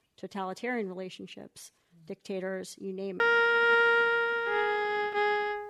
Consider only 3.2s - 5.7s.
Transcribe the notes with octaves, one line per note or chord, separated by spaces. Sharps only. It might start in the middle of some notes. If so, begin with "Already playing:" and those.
Already playing: A#4
G#4
G#4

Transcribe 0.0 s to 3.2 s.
totalitarian relationships, dictators, you name